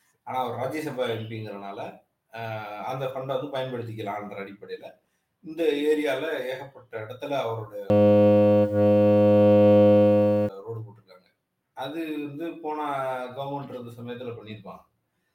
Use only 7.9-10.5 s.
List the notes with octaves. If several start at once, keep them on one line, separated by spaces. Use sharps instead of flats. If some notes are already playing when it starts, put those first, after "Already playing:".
Already playing: G#2
G#2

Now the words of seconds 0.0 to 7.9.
ஆனால் அவர் ராஜ்யசபா எம்பிங்கிறனால அந்த ஃபண்டை வந்து பயன்படுத்திக்கலான்ற அடிப்படையில் இந்த ஏரியாவில் ஏகப்பட்ட இடத்துல அவரோட